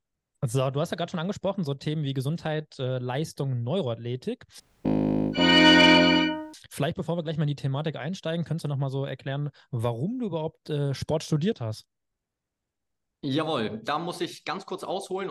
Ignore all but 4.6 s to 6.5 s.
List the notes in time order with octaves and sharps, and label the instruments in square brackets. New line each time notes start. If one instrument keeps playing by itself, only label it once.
[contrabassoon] G#1
[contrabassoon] F2 [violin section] D#4 F#6 D7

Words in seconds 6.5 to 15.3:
Vielleicht bevor wir gleich mal in die Thematik einsteigen, könntest du noch mal so erklären, warum du überhaupt äh, Sport studiert hast? Jawohl, da muss ich ganz kurz ausholen.